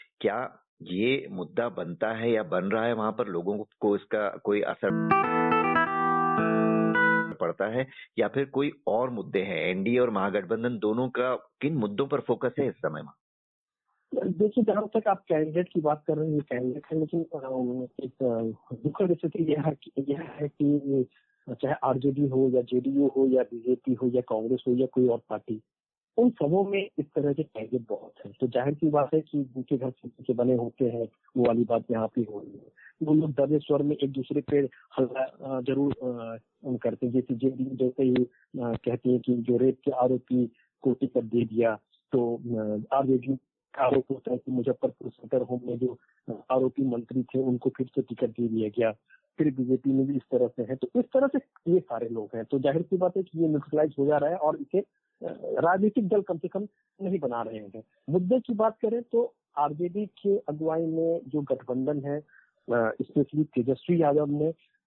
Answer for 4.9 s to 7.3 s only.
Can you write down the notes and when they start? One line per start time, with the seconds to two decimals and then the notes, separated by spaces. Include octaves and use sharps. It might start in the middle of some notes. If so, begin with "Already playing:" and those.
Already playing: E3 A3
5.11 G4
5.24 E3 B3 A4
5.52 A4
5.64 G4
5.75 E4
5.87 G4
6.38 E3 A3
6.95 B4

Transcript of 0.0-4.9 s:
क्या ये मुद्दा बनता है या बन रहा है वहाँ पर लोगों को इसका कोई असर